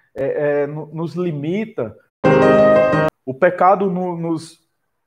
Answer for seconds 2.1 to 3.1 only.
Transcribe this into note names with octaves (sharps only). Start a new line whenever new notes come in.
C3 D#3 G#3 C4 C5
D#5
D#5
C5
D#3 D#5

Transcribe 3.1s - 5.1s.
o pecado no, nos,